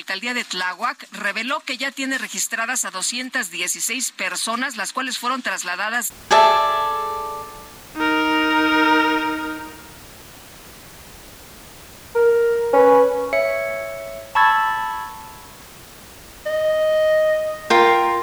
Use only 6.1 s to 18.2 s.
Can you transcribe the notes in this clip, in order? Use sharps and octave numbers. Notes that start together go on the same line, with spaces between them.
G#4 A4 D5 E5
D#4 A#4
A#4
C#4 B4
C#5 E5 C#7
A5 B5 C#6 E6 G#6 A6
D#5
F4 A#4 G5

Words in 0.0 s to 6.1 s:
alcaldía de Tláhuac, reveló que ya tiene registradas a 216 personas, las cuales fueron trasladadas